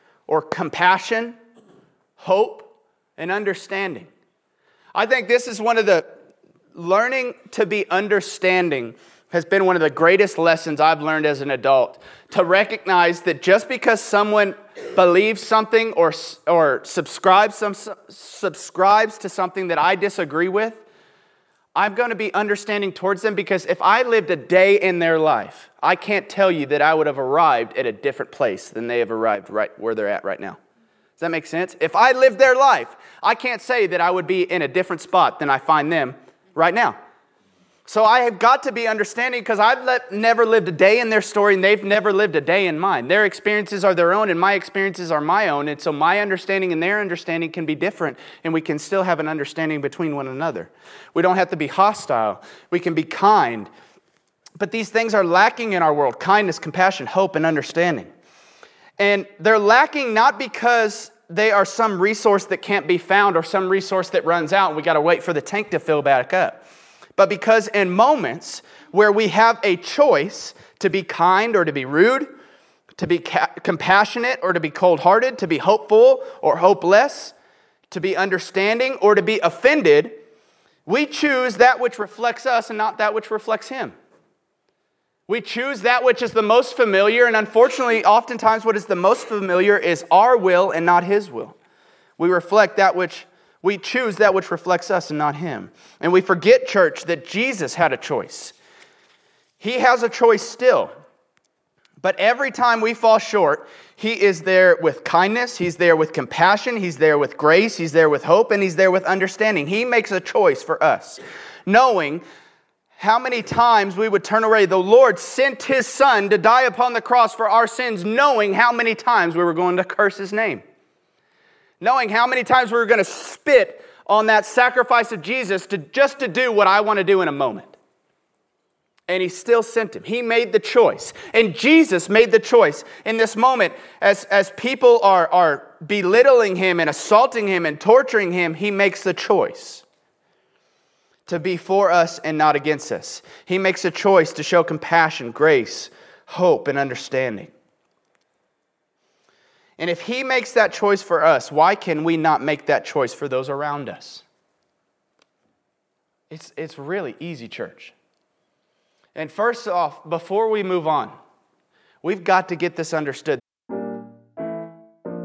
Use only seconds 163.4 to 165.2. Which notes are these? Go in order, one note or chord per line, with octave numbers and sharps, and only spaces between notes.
A#2 G3 A#3 D4
E3 A3 E4
F3 A#3 D4